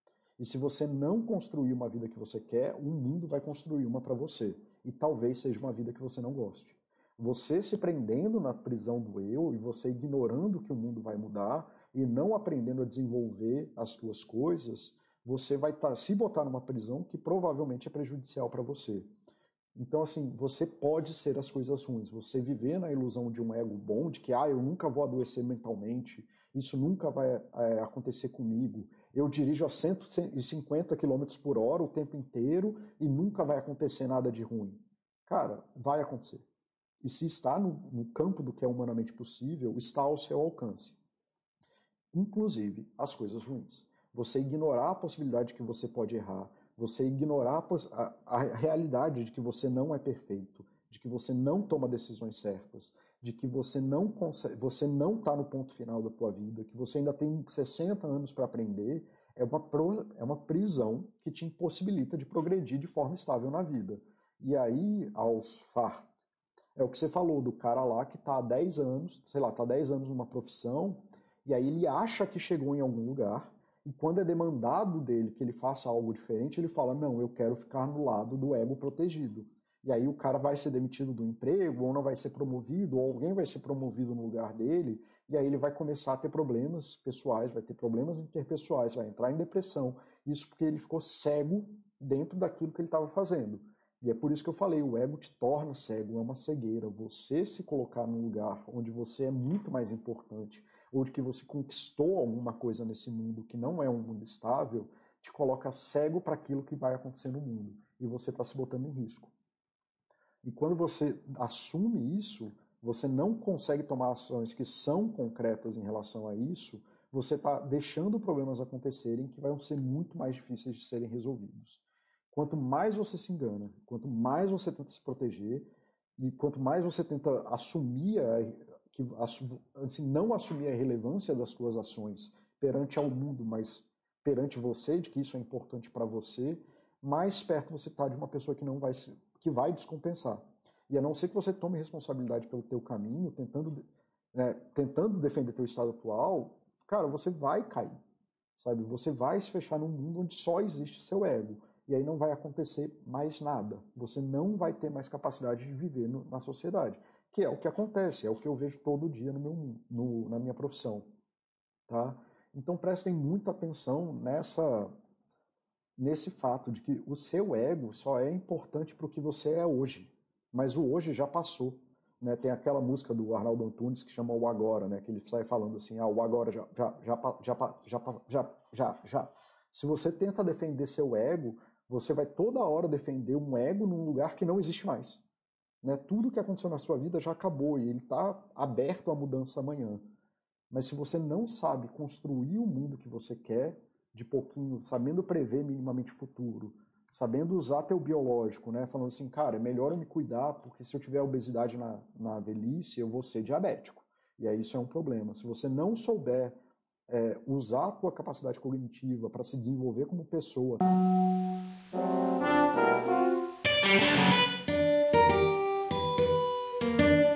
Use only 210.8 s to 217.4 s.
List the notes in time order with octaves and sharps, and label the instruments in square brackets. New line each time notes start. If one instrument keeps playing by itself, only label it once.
[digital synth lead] F#3
[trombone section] F#3 G3 A3 C4
F2 C#3 C4 D4
B2 G3 A3 A#3 E4 A#4
C4 F4 F#4
[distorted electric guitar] D5
G3 G4
A3 D4
C#3 F#3
B4
[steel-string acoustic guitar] D4
A#4
G4
B4
B4
A#3
D4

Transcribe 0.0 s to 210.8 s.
E se você não construir uma vida que você quer, o mundo vai construir uma para você. E talvez seja uma vida que você não goste. Você se prendendo na prisão do eu e você ignorando que o mundo vai mudar e não aprendendo a desenvolver as suas coisas, você vai tá, se botar numa prisão que provavelmente é prejudicial para você. Então, assim, você pode ser as coisas ruins. Você viver na ilusão de um ego bom, de que, ah, eu nunca vou adoecer mentalmente, isso nunca vai é, acontecer comigo. Eu dirijo a 150 km por hora o tempo inteiro e nunca vai acontecer nada de ruim. Cara, vai acontecer. E se está no, no campo do que é humanamente possível, está ao seu alcance. Inclusive as coisas ruins. Você ignorar a possibilidade de que você pode errar, você ignorar a, a, realidade de que você não é perfeito, de que você não toma decisões certas, de que você não consegue, você não está no ponto final da tua vida, que você ainda tem 60 anos para aprender, é uma, pro, é uma prisão que te impossibilita de progredir de forma estável na vida. E aí, aos far, é o que você falou do cara lá que está há 10 anos, sei lá, está há 10 anos numa profissão, e aí ele acha que chegou em algum lugar, e quando é demandado dele que ele faça algo diferente, ele fala: Não, eu quero ficar no lado do ego protegido. E aí o cara vai ser demitido do emprego, ou não vai ser promovido, ou alguém vai ser promovido no lugar dele, e aí ele vai começar a ter problemas pessoais, vai ter problemas interpessoais, vai entrar em depressão. Isso porque ele ficou cego dentro daquilo que ele estava fazendo. E é por isso que eu falei, o ego te torna cego, é uma cegueira. Você se colocar num lugar onde você é muito mais importante, ou de que você conquistou alguma coisa nesse mundo que não é um mundo estável, te coloca cego para aquilo que vai acontecer no mundo. E você está se botando em risco. E quando você assume isso, você não consegue tomar ações que são concretas em relação a isso, você está deixando problemas acontecerem que vão ser muito mais difíceis de serem resolvidos. Quanto mais você se engana, quanto mais você tenta se proteger, e quanto mais você tenta assumir, que, assim, não assumir a relevância das suas ações perante ao mundo, mas perante você, de que isso é importante para você, mais perto você está de uma pessoa que não vai que vai descompensar. E a não ser que você tome responsabilidade pelo teu caminho, tentando, né, tentando defender teu estado atual, cara, você vai cair, sabe? Você vai se fechar num mundo onde só existe seu ego e aí não vai acontecer mais nada. Você não vai ter mais capacidade de viver no, na sociedade, que é o que acontece, é o que eu vejo todo dia no meu, no, na minha profissão. Tá? Então prestem muita atenção nessa nesse fato de que o seu ego só é importante para o que você é hoje, mas o hoje já passou. Né? Tem aquela música do Arnaldo Antunes que chama O Agora, né? que ele sai falando assim, ah, o agora já, já, já, já, já, já, já, já. Se você tenta defender seu ego, você vai toda hora defender um ego num lugar que não existe mais. Né? Tudo que aconteceu na sua vida já acabou e ele está aberto à mudança amanhã. Mas se você não sabe construir o mundo que você quer, de pouquinho, sabendo prever minimamente o futuro, sabendo usar teu biológico, né? Falando assim, cara, é melhor eu me cuidar, porque se eu tiver obesidade na, na velhice, eu vou ser diabético. E aí isso é um problema. Se você não souber é, usar a tua capacidade cognitiva para se desenvolver como pessoa,